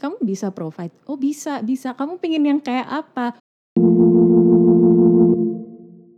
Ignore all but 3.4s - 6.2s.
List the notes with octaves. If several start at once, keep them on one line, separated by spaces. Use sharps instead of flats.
F3 A3 A#3 F4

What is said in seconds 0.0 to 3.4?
Kamu bisa provide. Oh bisa bisa. Kamu pengen yang kayak apa?